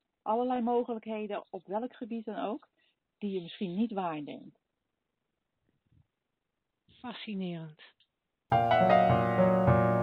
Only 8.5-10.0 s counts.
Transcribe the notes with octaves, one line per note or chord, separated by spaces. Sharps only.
A#2 F5 G5
E5 F#5
F#3
D#5 F5
A#2
F#3
A#2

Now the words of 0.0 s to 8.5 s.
Allerlei mogelijkheden, op welk gebied dan ook, die je misschien niet waarneemt. Fascinerend.